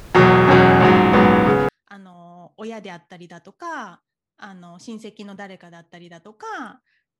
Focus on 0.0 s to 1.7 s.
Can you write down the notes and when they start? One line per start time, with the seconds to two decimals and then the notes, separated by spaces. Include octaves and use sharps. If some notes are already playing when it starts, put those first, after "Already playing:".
0.15 E1 E2 B2 F#3
0.48 E1 E2 B2 F#3 C#4
0.81 A#1 G#2 F#3
1.13 A#1 G#2 F#3 B3
1.46 C#3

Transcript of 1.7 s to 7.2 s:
あの親であったりだとかあの親戚の誰かだったりだとか